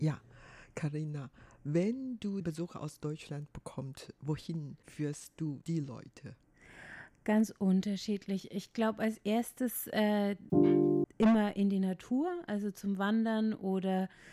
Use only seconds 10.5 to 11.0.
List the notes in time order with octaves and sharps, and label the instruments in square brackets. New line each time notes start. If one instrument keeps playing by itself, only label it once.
[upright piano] D3 G3 D4 F4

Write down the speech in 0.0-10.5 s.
Ja, Karina, wenn du Besucher aus Deutschland bekommst, wohin führst du die Leute? Ganz unterschiedlich. Ich glaube, als erstes äh,